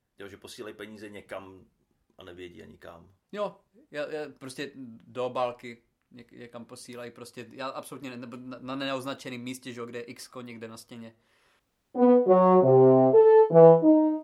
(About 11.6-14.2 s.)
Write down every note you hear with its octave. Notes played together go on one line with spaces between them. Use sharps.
B3
F#3
C3
A4
E3
D#4